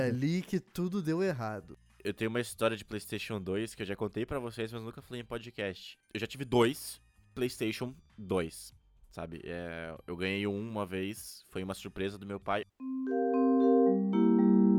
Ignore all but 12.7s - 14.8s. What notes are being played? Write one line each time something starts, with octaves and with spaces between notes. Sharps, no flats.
C4
G4 A#4 F5
C4
G4 A#4 F5
G3
A#3 E4 G4
G3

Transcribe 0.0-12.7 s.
é ali que tudo deu errado. Eu tenho uma história de PlayStation 2 que eu já contei pra vocês, mas nunca falei em podcast. Eu já tive dois PlayStation 2, sabe? É, eu ganhei um uma vez, foi uma surpresa do meu pai.